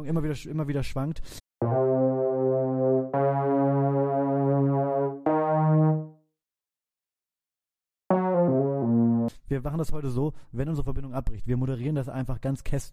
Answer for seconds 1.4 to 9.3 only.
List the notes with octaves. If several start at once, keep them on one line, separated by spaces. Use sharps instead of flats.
A#2
C3
C#3
D#3
F#3
F3
C3
C#3
A#2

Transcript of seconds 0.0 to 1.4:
immer wieder immer wieder schwankt.